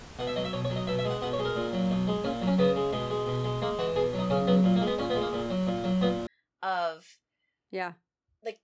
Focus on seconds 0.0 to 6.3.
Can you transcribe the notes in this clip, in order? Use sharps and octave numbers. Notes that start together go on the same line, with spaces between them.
B2 F#5
E5
F#3 D#5
E5
B2 C#5
C#5
F#3
D#5
B2 E5
E5
G#3
F#5
B2 F#5
C#5
G#3
A#4
A#2
F#3
B2
G#3
A#2 C#4
F#3
C#4
C#3 B3
G#3
B2 G#3
G#3
B2
G#3
G#3 A#3
E3 F#4
B2 G#4
F#3
D#4
C#3 C#4
F#3 B3
A#2
A#3
G#3
B3
A#2 C#4
B3
G#3
A#3
A#2
F#3
A#2
F#3
A#2 B3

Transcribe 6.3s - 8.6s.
of yeah. like